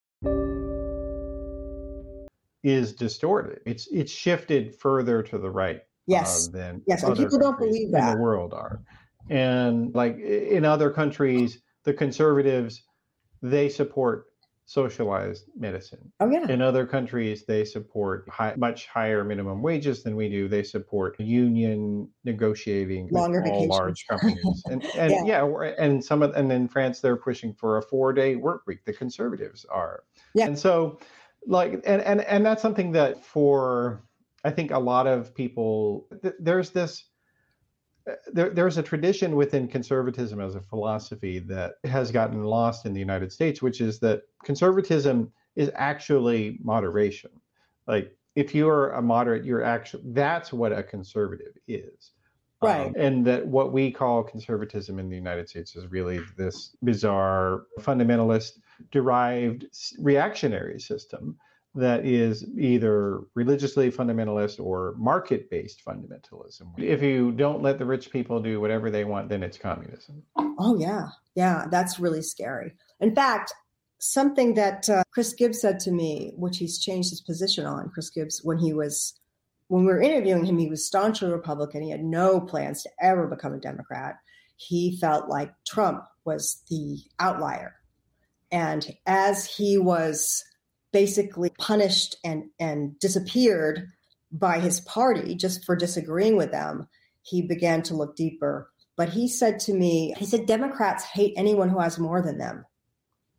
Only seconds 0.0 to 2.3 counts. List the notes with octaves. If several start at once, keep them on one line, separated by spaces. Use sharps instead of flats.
G1 C2 C#4 G4 D5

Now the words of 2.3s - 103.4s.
is distorted. It's it's shifted further to the right. Yes. Uh, than yes, and people don't believe that in the world are, and like in other countries, the conservatives they support socialized medicine. Oh yeah. In other countries, they support high, much higher minimum wages than we do. They support union negotiating Longer with all large companies, and, and Yeah. yeah. and some of and in France they're pushing for a four day work week. The conservatives are, Yeah. and so like and and and that's something that for I think a lot of people th- there's this there, there's a tradition within conservatism as a philosophy that has gotten lost in the United States, which is that conservatism is actually moderation. Like if you're a moderate, you're actually that's what a conservative is. Right. Um, and that what we call conservatism in the United States is really this bizarre fundamentalist derived reactionary system that is either religiously fundamentalist or market based fundamentalism. If you don't let the rich people do whatever they want, then it's communism. Oh yeah, yeah, that's really scary. In fact, something that uh, Chris Gibbs said to me, which he's changed his position on. Chris Gibbs, when he was when we were interviewing him, he was staunchly Republican. He had no plans to ever become a Democrat. He felt like Trump was the outlier, and as he was basically punished and and disappeared by his party just for disagreeing with them, he began to look deeper. But he said to me, he said, Democrats hate anyone who has more than them.